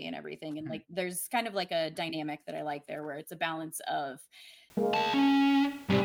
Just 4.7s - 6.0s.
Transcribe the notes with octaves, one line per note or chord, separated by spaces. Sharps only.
G#3 A#3
D2 A5
C#4
G#2 C3 G3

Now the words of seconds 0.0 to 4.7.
and everything. And Mhm. like, there's kind of like a dynamic that I like there where it's a balance of